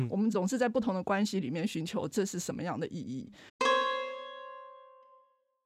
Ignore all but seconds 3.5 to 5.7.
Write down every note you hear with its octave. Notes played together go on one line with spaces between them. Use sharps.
C5 C#5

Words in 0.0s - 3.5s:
我们总是在不同的关系里面寻求这是什么样的意义。